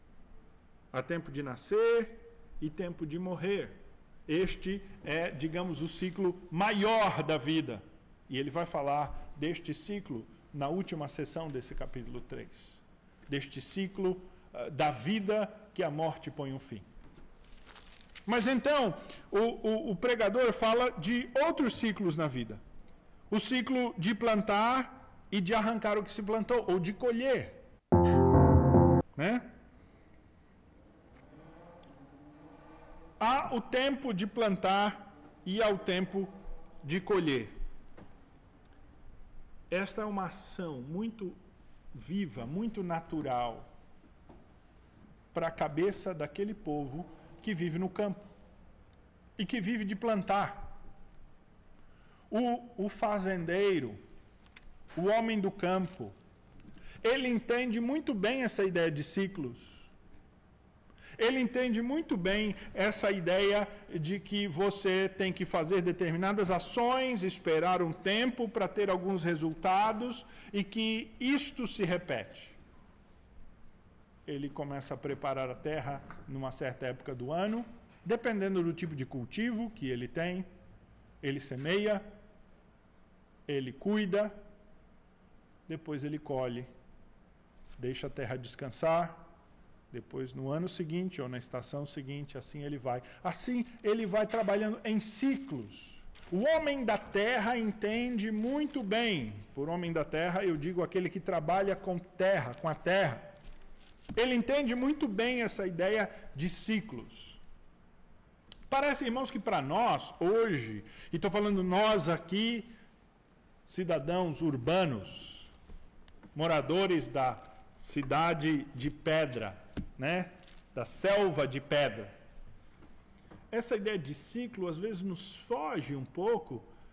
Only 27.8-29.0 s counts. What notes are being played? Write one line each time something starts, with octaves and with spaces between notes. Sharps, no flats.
F2
C3
F#1
F#1
F2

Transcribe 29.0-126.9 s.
Né? Há o tempo de plantar e há o tempo de colher. Esta é uma ação muito viva, muito natural para a cabeça daquele povo que vive no campo e que vive de plantar. O, o fazendeiro, o homem do campo, ele entende muito bem essa ideia de ciclos. Ele entende muito bem essa ideia de que você tem que fazer determinadas ações, esperar um tempo para ter alguns resultados e que isto se repete. Ele começa a preparar a terra numa certa época do ano, dependendo do tipo de cultivo que ele tem, ele semeia, ele cuida, depois ele colhe deixa a terra descansar, depois no ano seguinte ou na estação seguinte, assim ele vai. Assim ele vai trabalhando em ciclos. O homem da terra entende muito bem. Por homem da terra, eu digo aquele que trabalha com terra, com a terra. Ele entende muito bem essa ideia de ciclos. Parece, irmãos, que para nós, hoje, e estou falando nós aqui, cidadãos urbanos, moradores da cidade de pedra, né? da selva de pedra. Essa ideia de ciclo às vezes nos foge um pouco,